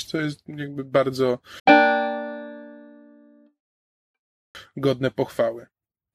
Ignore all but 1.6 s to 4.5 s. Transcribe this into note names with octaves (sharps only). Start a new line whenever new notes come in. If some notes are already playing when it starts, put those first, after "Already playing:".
A#3 D4 G5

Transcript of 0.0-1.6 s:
Co jest jakby bardzo